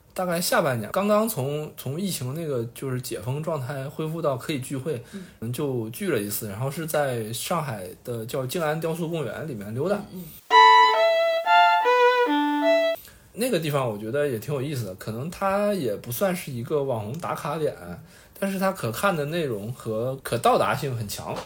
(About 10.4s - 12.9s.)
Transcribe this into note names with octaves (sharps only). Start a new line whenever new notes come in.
A4 B5
E5
F5 A5
B4
D4
E5